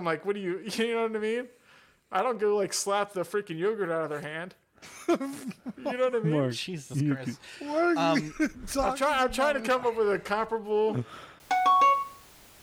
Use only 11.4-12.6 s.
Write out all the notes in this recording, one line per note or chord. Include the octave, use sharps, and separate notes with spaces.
F#5
C#6
C#5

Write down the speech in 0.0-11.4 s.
Like, what do you? You know what I mean? I don't go like slap the freaking yogurt out of their hand. you know what I mean? Mark, Jesus Christ. What are you um, I'm, try, I'm trying to come up with a comparable